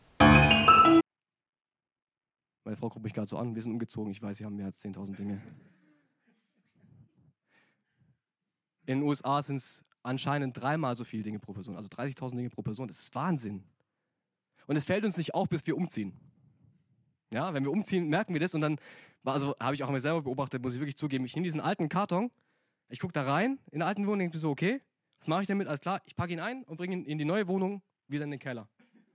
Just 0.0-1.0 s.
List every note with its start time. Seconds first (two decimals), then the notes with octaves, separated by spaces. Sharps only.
0.20 D2
0.35 D#7
0.51 F7
0.68 E6
0.85 E4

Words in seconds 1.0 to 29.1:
Meine Frau guckt mich gerade so an, wir sind umgezogen, ich weiß, sie haben mehr als 10.000 Dinge. In den USA sind es anscheinend dreimal so viele Dinge pro Person, also 30.000 Dinge pro Person. Das ist Wahnsinn. Und es fällt uns nicht auf, bis wir umziehen. Ja, wenn wir umziehen, merken wir das und dann, also habe ich auch mal selber beobachtet, muss ich wirklich zugeben, ich nehme diesen alten Karton, ich gucke da rein, in der alten Wohnung, denke mir so, okay, was mache ich damit? Alles klar, ich packe ihn ein und bringe ihn in die neue Wohnung wieder in den Keller.